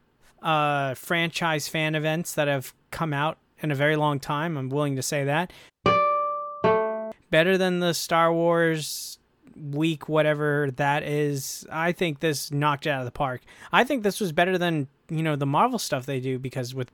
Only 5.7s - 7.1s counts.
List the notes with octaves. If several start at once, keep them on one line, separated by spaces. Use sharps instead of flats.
D5
A3